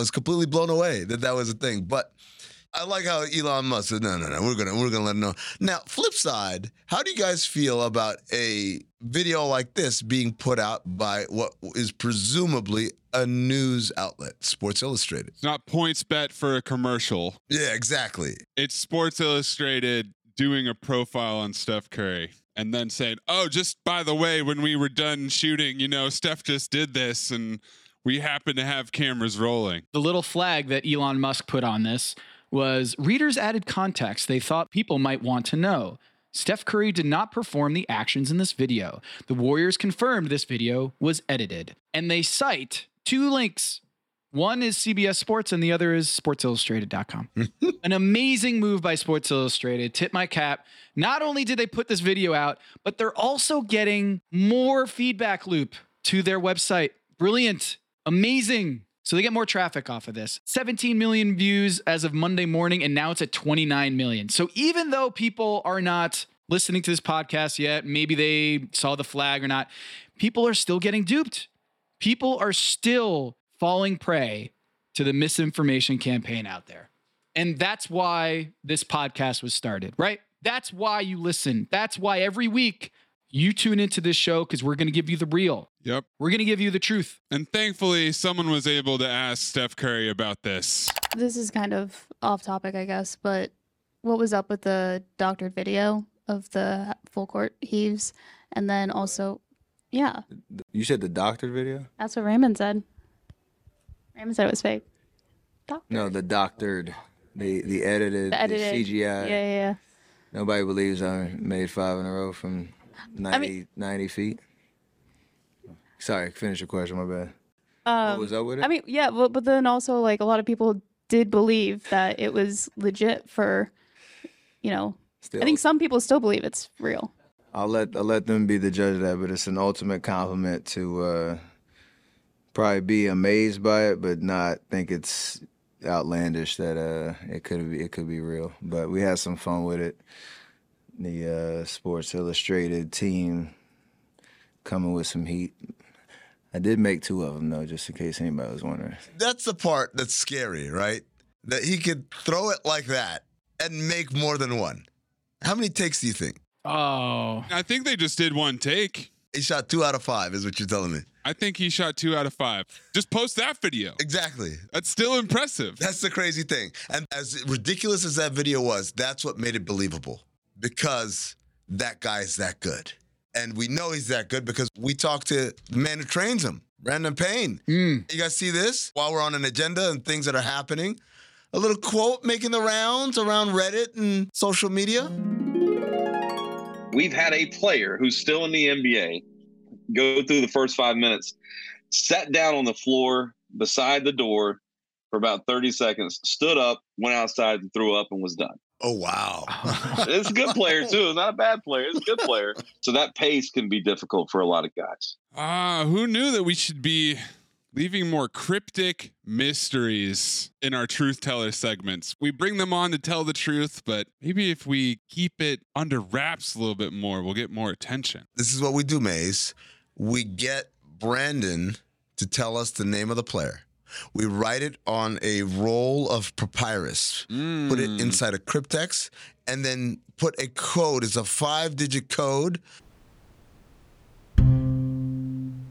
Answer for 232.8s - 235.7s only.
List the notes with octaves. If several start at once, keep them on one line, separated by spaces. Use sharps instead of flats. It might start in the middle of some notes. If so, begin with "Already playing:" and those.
C3